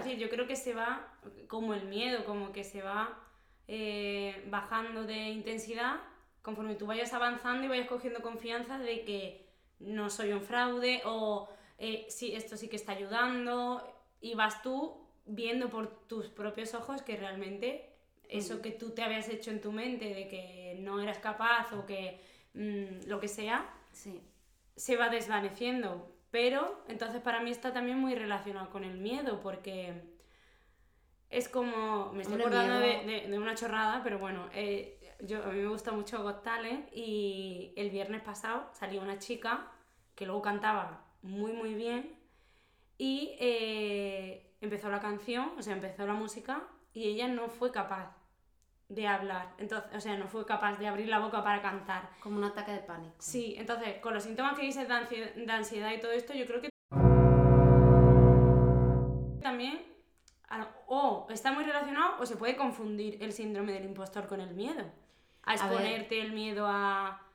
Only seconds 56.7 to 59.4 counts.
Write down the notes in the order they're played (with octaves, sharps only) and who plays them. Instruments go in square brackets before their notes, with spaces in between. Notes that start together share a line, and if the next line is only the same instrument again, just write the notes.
[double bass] B1 C#3